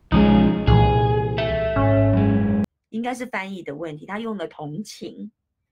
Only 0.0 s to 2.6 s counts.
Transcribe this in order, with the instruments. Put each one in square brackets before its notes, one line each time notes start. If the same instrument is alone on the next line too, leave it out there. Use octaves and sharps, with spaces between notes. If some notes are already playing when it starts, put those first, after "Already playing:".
[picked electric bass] B1 E3 G#3 [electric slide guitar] F3 C#4 G#4 [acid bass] D#4
[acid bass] C2 [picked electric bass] A#2 E3 [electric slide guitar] G#4
[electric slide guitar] A4 E5
[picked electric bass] G#1 [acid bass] C#4
[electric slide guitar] F#2 G#3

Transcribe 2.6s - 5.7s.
应该是翻译的问题，她用了同情，